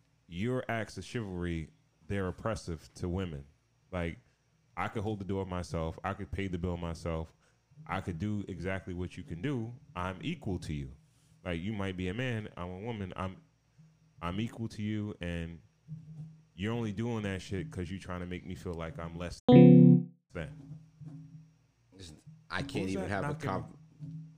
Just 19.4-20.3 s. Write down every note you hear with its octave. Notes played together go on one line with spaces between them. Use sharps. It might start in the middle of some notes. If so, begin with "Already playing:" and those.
C#3 F3 B3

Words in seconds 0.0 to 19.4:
your acts of chivalry, they're oppressive to women? Like, I could hold the door myself, I could pay the bill myself, I could do exactly what you can do. I'm equal to you. Like, you might be a man, I'm a woman. I'm, I'm equal to you, and you're only doing that shit because you're trying to make me feel like I'm less